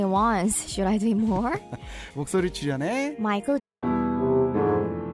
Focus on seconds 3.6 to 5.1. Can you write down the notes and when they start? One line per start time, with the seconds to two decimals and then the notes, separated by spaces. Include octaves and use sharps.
3.83 E2 B2 G3 B3 E4
4.19 C3
4.53 F2 G#2 C3 E3 A3 D4